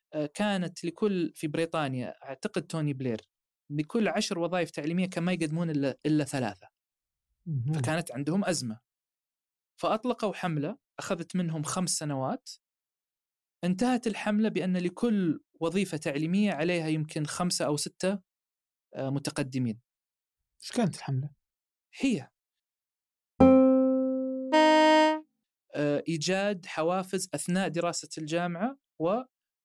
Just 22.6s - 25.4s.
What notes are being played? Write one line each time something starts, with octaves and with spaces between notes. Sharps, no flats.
C4
D#4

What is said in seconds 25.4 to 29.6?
آه، إيجاد حوافز أثناء دراسة الجامعة وبعد